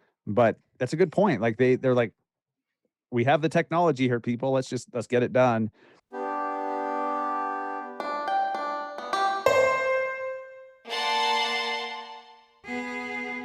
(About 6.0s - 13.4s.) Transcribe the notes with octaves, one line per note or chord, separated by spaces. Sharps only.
B3 D4 G4
D4
G5
D4
B3
G4
C5
A#3 D5 F#5 A5 C6
B3 G#4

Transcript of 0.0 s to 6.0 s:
But that's a good point. Like they they're like, we have the technology here, people. Let's just let's get it done.